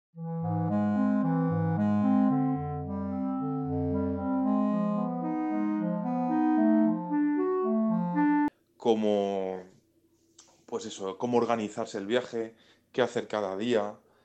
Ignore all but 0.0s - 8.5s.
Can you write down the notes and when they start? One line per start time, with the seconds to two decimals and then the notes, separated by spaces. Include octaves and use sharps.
0.16 E3
0.42 G#2
0.69 G#3
0.96 C4
1.23 E3
1.49 G#2
1.76 G#3
2.03 C4
2.29 D3
2.56 F2
2.82 G3
3.09 C4
3.36 D3
3.62 F2
3.89 G3
4.15 C4
4.42 G#3
4.68 F3
4.95 B3
5.22 D#4
5.49 G#3
5.75 F3
6.02 B3
6.28 D#4
6.55 A3
6.82 F3
7.08 D4
7.36 F#4
7.62 A3
7.88 F3
8.15 D4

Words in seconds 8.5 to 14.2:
como pues eso, cómo organizarse el viaje, qué hacer cada día,